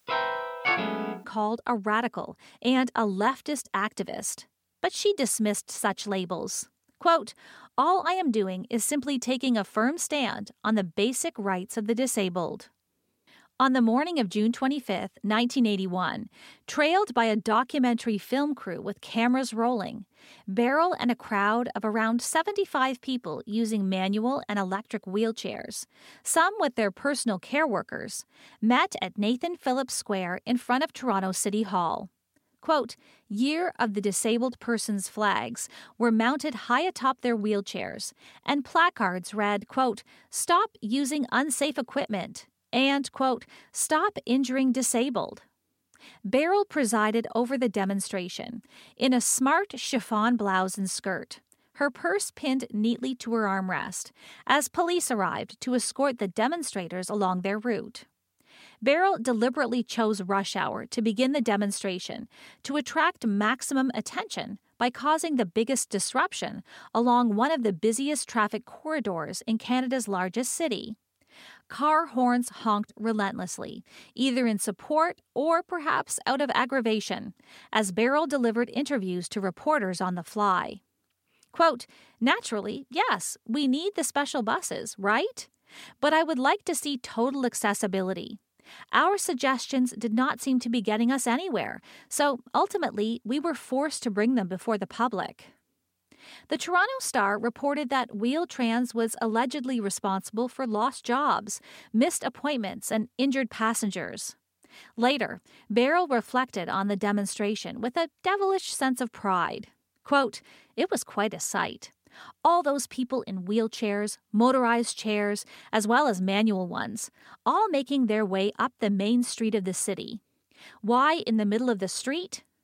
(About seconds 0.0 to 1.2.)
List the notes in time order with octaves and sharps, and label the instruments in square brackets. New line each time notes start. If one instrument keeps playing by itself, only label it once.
[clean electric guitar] B4 C5 E5 F5 G5 A#5
F4 G#4 A4 C#5 D5 F#5
F#3 G#3 A3 B3 C#4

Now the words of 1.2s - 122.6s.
called a radical and a leftist activist, but she dismissed such labels. Quote, All I am doing is simply taking a firm stand on the basic rights of the disabled. On the morning of June 25, 1981, trailed by a documentary film crew with cameras rolling, Beryl and a crowd of around 75 people using manual and electric wheelchairs, some with their personal care workers, met at Nathan Phillips Square in front of Toronto City Hall. Quote, Year of the Disabled Persons flags were mounted high atop their wheelchairs, and placards read, quote, Stop using unsafe equipment and, quote, stop injuring disabled. Beryl presided over the demonstration in a smart chiffon blouse and skirt, her purse pinned neatly to her armrest, as police arrived to escort the demonstrators along their route. Beryl deliberately chose rush hour to begin the demonstration to attract maximum attention by causing the biggest disruption along one of the busiest traffic corridors in Canada's largest city. Car horns honked relentlessly, either in support or perhaps out of aggravation, as Beryl delivered interviews to reporters on the fly. Quote, Naturally, yes, we need the special buses, right? But I would like to see total accessibility. Our suggestions did not seem to be getting us anywhere, so ultimately we were forced to bring them before the public. The Toronto Star reported that Wheel-Trans was allegedly responsible for lost jobs, missed appointments, and injured passengers. Later, Beryl reflected on the demonstration with a devilish sense of pride. Quote, It was quite a sight. All those people in wheelchairs, motorized chairs, as well as manual ones, all making their way up the main street of the city. Why in the middle of the street?